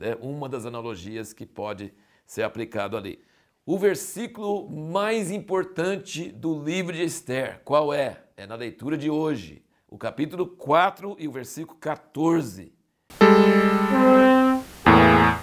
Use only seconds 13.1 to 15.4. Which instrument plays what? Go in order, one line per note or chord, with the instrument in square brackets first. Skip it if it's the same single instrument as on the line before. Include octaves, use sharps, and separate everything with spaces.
[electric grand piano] G3 G#3 A4
[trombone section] C4
[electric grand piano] E2 A2 [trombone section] A#3 B3 G#4